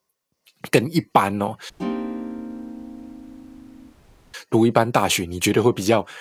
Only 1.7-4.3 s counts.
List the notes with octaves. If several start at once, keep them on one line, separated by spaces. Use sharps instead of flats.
A#3 C4 D4 D#4 G4